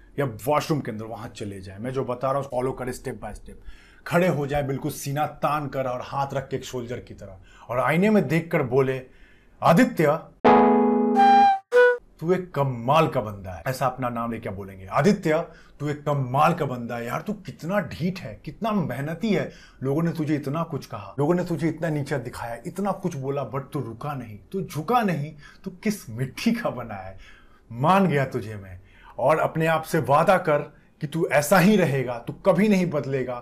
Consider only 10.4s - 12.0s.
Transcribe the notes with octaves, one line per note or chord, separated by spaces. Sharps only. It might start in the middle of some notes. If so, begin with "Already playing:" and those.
A3 B3 G#4
G5
B4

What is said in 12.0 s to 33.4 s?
तू एक कमाल का बंदा है। ऐसा अपना नाम लेके बोलेंगे। आदित्य, तू एक कमाल का बंदा है यार, तू कितना ढीठ है, कितना मेहनती है। लोगों ने तुझे इतना कुछ कहा, लोगों ने तुझे इतना नीचा दिखाया, इतना कुछ बोला बट तू रुका नहीं। तू झुका नहीं, तू किस मिट्टी का बना है? मान गया तुझे मैं। और अपने आप से वादा कर कि तू ऐसा ही रहेगा, तू कभी नहीं बदलेगा।